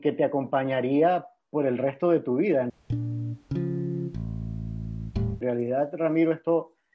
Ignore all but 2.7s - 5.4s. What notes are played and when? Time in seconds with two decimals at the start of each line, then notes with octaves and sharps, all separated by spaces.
2.90 A#2 D4
3.51 C#3 F3
4.14 A1
5.16 D#1 A2 G3